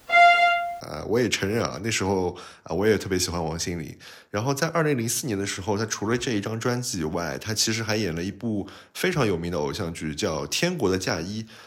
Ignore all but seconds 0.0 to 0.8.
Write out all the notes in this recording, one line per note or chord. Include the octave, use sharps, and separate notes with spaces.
F5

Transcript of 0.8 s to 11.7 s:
啊，我也承认啊，那时候啊，我也特别喜欢王心凌。然后在二零零四年的时候，他除了这一张专辑以外，他其实还演了一部非常有名的偶像剧，叫《天国的嫁衣》